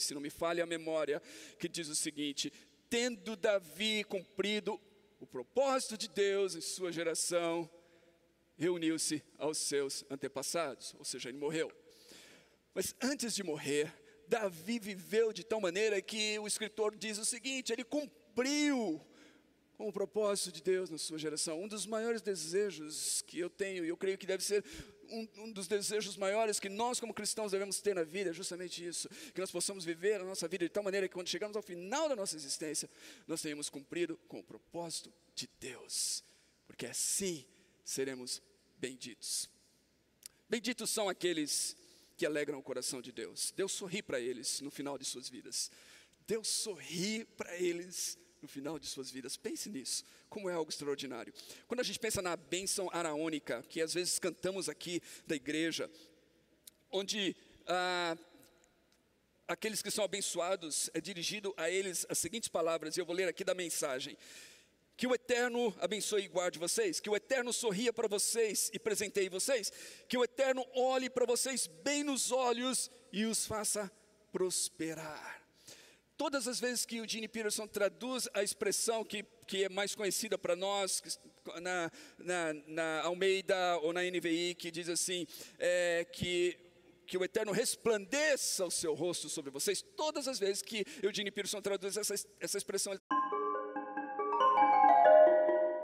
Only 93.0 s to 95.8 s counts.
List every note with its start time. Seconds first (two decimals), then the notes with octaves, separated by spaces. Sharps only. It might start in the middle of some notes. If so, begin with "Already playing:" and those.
93.11 D4 C6
93.32 G#4
93.55 C5
93.76 D4
93.97 D4
94.19 G#4
94.32 A#5
94.40 C5 C6
94.57 D4 G#5
94.73 G5
94.83 D4
94.89 F5
95.05 C5 D#5
95.27 F4
95.49 F4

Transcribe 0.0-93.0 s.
se não me falha a memória, que diz o seguinte: Tendo Davi cumprido o propósito de Deus em sua geração, reuniu-se aos seus antepassados, ou seja, ele morreu. Mas antes de morrer, Davi viveu de tal maneira que o escritor diz o seguinte: ele cumpriu com o propósito de Deus na sua geração. Um dos maiores desejos que eu tenho, e eu creio que deve ser um, um, dos desejos maiores que nós, como cristãos, devemos ter na vida, é justamente isso: que nós possamos viver a nossa vida de tal maneira que, quando chegarmos ao final da nossa existência, nós tenhamos cumprido com o propósito de Deus, porque assim seremos benditos. Benditos são aqueles que alegram o coração de Deus. Deus sorri para eles no final de suas vidas. Deus sorri para eles no final de suas vidas. Pense nisso, como é algo extraordinário. Quando a gente pensa na bênção araônica, que às vezes cantamos aqui da igreja, onde ah, aqueles que são abençoados é dirigido a eles as seguintes palavras, e eu vou ler aqui da mensagem. Que o Eterno abençoe e guarde vocês, que o Eterno sorria para vocês e presenteie vocês, que o Eterno olhe para vocês bem nos olhos e os faça prosperar. Todas as vezes que o Gene Peterson traduz a expressão que, que é mais conhecida para nós, na, na, na, Almeida ou na NVI, que diz assim, é, que que o Eterno resplandeça o seu rosto sobre vocês. Todas as vezes que Eugene Peterson traduz essa, essa expressão, ele